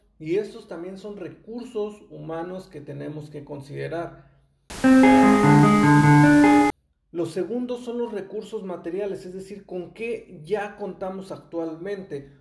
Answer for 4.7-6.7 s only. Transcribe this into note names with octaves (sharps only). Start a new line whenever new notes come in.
C4
G#4
G#3
D3
G#3
D3
D3
D4
G#4